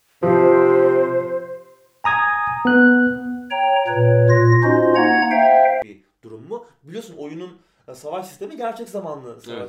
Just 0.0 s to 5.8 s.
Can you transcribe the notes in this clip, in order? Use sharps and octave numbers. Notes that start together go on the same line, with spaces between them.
C3 F3 C5
G#5 A#5 D#6 G#6
B3 F#6
C#5 G5 A#5
A#2 B4 C#5
A#2 F4 A#6
C#4 D#4 F4 F#4 C5 D#5
A#3 D#4 F#5 A#5 G#6
C5 E5 F5 G5